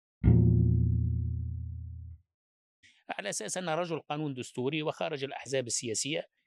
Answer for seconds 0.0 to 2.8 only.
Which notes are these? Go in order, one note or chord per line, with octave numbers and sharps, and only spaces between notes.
E2 A#2 F3